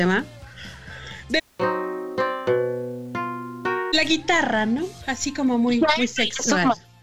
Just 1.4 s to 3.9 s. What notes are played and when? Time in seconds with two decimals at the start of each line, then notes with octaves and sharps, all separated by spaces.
1.59 F#3 C4 D#4
2.18 C4 D5
2.47 B2
3.15 F4
3.65 F#4 A#4 G5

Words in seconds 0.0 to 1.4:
llama? De